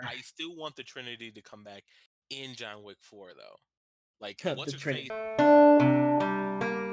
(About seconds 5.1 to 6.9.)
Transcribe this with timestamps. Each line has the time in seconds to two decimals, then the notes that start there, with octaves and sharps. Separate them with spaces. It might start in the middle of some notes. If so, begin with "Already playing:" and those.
Already playing: A3
5.39 D4
5.80 C3
6.20 G3
6.61 A#3